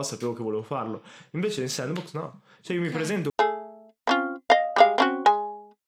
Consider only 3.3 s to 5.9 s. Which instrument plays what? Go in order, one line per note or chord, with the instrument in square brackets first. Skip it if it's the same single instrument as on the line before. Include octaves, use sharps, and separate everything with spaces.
[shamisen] A3 G#4
C4 C#4 F4
D#5 F5
G3 G#3 F5
C4 C#4 F#4
G#3 G#5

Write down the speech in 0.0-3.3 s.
sapevo che volevo farlo. Invece nel sandbox no. Cioè io mi presento